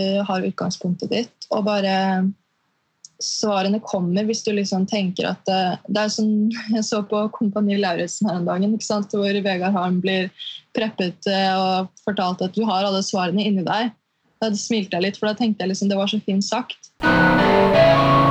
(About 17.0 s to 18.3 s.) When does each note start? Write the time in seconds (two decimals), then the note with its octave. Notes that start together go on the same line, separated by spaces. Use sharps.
17.03 F3 B3 D#4 F#6
17.38 G3 A#3 A4 D5
17.73 C#3 E3 E5 G#5
17.95 C#6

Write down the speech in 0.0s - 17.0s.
har utgangspunktet ditt, og bare svarene kommer hvis du liksom tenker at det, det er som jeg så på Kompani Lauritzen her en dag, hvor Vegard Harm blir preppet eh, og fortalt at du har alle svarene inni deg. Da smilte jeg litt, for da tenkte jeg liksom det var så fint sagt.